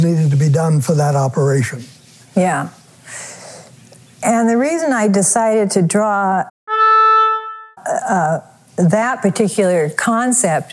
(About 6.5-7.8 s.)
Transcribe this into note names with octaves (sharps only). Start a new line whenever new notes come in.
A4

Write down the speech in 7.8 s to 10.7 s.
uh, that particular concept